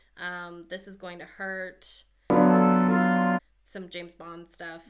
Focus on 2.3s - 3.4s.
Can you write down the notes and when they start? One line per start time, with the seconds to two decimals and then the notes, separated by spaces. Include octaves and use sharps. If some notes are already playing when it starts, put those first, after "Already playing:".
Already playing: D3 F#3 B3 D4 F4
2.48 A4
2.89 F4